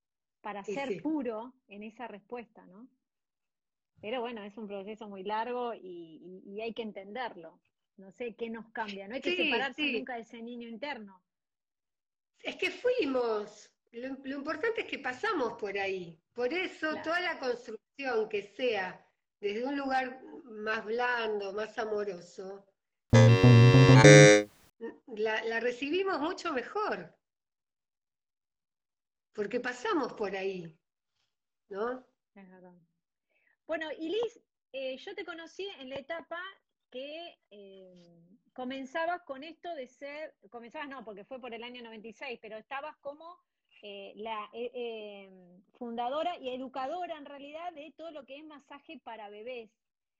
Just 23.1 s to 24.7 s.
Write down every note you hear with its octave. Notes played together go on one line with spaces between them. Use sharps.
F2 A#2
F#2
B2
A#2
B2
C3
C3
A2
G#2 D3